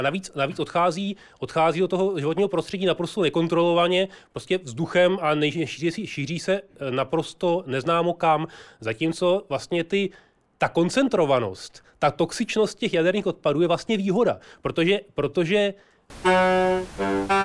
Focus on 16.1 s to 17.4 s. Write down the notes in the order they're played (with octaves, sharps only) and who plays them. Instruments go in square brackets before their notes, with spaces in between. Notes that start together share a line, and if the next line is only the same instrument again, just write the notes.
[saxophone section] F#3
G2
G3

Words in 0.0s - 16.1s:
A navíc, navíc odchází, odchází do toho životního prostředí naprosto nekontrolovaně, prostě vzduchem a šíří, šíří se e, naprosto neznámo kam. Zatímco vlastně ty ta koncentrovanost, ta toxičnost těch jaderných odpadů je vlastně výhoda, protože, protože e,